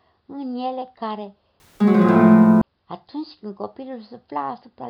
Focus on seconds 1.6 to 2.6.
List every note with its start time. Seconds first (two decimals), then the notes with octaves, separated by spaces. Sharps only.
1.80 G#3
1.87 F#3
1.94 F3
2.01 A#2
2.08 A2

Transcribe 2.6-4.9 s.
atunci când copilul sufla asupra